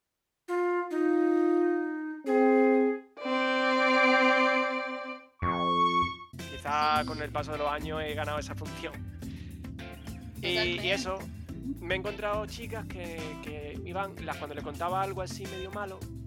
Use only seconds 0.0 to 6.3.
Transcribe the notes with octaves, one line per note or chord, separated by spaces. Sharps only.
F4
D#4 F4
C4 G#4
C4 D5
F2 C#6